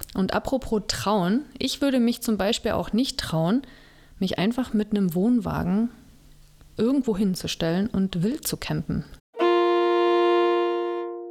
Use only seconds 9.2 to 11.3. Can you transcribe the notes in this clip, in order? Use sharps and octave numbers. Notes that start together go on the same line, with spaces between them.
F4 A#4